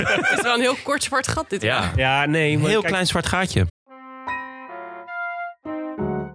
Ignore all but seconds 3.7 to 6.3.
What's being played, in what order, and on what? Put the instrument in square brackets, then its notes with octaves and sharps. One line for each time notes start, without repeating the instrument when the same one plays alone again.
[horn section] C4
[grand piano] B5 A#6 D#7
[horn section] A2 F#3 F4
F5
[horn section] C4 [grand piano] D#4
[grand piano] D2 F#3 G#3 [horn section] F#5